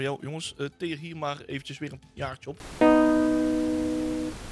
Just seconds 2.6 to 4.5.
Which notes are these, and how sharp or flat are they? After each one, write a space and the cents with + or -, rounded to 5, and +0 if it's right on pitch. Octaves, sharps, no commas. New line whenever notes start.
B3 +0 D#4 +0 B4 +0